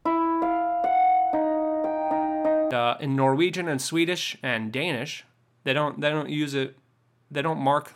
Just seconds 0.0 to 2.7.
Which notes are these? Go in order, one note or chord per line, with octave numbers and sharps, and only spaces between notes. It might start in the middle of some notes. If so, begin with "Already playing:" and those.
E4
F5
F#5
D#4
G5
D#4
D#4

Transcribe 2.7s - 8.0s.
uh, in Norwegian and Swedish and Danish, they don't they don't use it. They don't mark